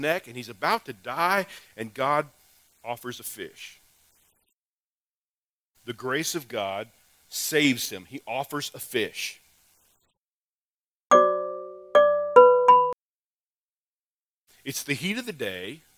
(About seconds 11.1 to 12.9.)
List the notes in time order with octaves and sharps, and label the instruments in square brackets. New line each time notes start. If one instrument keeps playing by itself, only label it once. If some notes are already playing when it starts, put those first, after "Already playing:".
[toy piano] F#4 C5 D5 D6
D5 D6
B4 B5
B5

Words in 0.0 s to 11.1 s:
neck, and he's about to die, and God offers a fish. The grace of God saves him. He offers a fish.